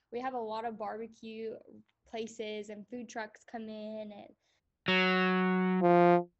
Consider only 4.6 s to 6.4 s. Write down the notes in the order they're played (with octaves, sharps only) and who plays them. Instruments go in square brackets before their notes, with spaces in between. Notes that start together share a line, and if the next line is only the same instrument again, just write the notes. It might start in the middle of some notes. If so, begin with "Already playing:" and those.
[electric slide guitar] F#3
[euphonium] F3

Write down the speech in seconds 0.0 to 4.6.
we have a lot of barbecue places and food trucks come in and